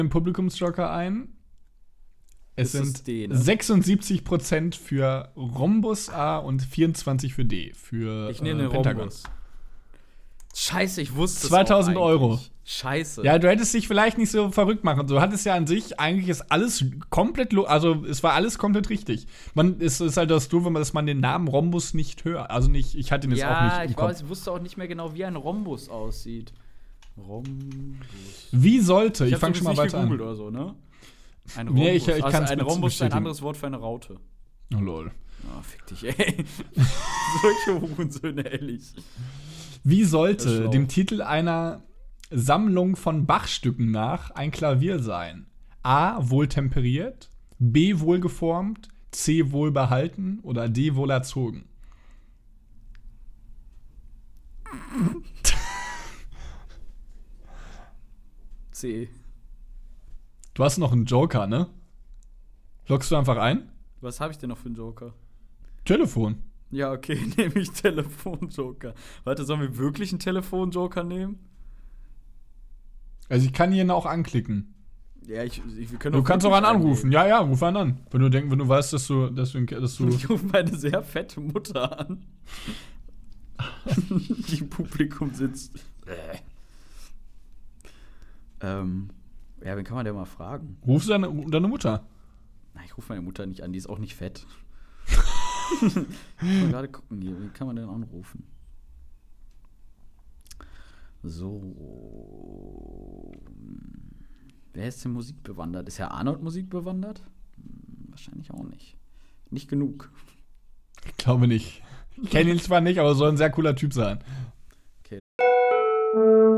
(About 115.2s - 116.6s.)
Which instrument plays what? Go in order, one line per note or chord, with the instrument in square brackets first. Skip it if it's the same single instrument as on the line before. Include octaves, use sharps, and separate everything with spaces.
[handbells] B4 F#5
A4
[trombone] A3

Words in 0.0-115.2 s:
den Publikumsjoker ein. Es es sind D, ne? 76% für Rhombus A und 24 für D. Für Ich nehme äh, den Pentagon. Rhombus. Scheiße, ich wusste es 2000 auch Euro. Scheiße. Ja, du hättest dich vielleicht nicht so verrückt machen. Du hattest ja an sich, eigentlich ist alles komplett, also es war alles komplett richtig. Man, es ist halt das Doofe, dass man den Namen Rhombus nicht hört. Also nicht, ich hatte ihn jetzt auch ja nicht im ich, weiß, ich wusste auch nicht mehr genau, wie ein Rhombus aussieht. Rhombus. Wie sollte, ich, hab's fange schon mal weiter an. oder so, ne? Ein Rhombus. Nee, ich- ich also ein Rhombus ist ein anderes Wort für eine Raute. Oh, lol. Ah, fick dich, ey. Solche Hurensöhne, ehrlich. Wie sollte dem Titel einer Sammlung von Bachstücken nach ein Klavier sein? A. Wohltemperiert, B. Wohlgeformt, C. Wohlbehalten oder D. Wohlerzogen? C. Du hast noch einen Joker, ne? Loggst du einfach ein? Was habe ich denn noch für einen Joker? Telefon. Ja, okay, nehme ich Telefonjoker. Warte, sollen wir wirklich einen Telefonjoker nehmen? Also ich kann ihn auch anklicken. Ja, ich, ich wir können Du auch kannst auch einen anrufen. Ja, ja, ruf einen an. Wenn du denkst, wenn du weißt, dass du, dass du, dass du Ich rufe meine sehr fette Mutter an. die im Publikum sitzt. Äh. ähm, ja, wen kann man denn mal fragen? rufst deine, deine Mutter. Na, ich rufe meine Mutter nicht an, die ist auch nicht fett. ich muss mal gerade gucken hier, wie kann man denn anrufen? So. Wer ist denn musikbewandert? Ist Herr Arnold musikbewandert? Hm, Wahrscheinlich auch nicht. Nicht genug. Ich glaube nicht. Ich kenne ihn zwar nicht, aber soll ein sehr cooler Typ sein. Okay,